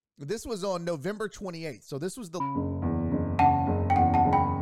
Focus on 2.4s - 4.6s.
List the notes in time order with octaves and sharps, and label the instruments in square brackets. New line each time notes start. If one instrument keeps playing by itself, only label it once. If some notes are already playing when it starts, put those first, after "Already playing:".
Already playing: [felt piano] C#3 [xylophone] B5
[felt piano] F#1
E2
F#1
[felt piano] C#3 [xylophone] F#5 A5
[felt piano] F#1
[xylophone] G5
[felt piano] E2 [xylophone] F#5
[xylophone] F#5 A5
[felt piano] F#1
[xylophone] G5 B5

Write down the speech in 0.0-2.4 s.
This was on November 28th. So this was the